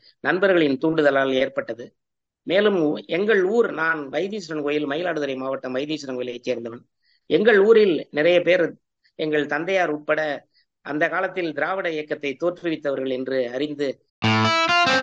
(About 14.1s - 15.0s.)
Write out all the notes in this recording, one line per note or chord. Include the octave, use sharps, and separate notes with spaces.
A2
E4
F4
C4 C#4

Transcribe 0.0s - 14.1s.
நண்பர்களின் தூண்டுதலால் ஏற்பட்டது. மேலும் எங்கள் ஊர் நான் வைத்தீஸ்வரன் கோயில் மயிலாடுதுறை மாவட்டம் வைத்தீஸ்வரன் கோயிலைச் சேர்ந்தவன். எங்கள் ஊரில் நிறைய பேர் எங்கள் தந்தையார் உட்பட அந்த காலத்தில் திராவிட இயக்கத்தை தோற்றுவித்தவர்கள் என்று அறிந்து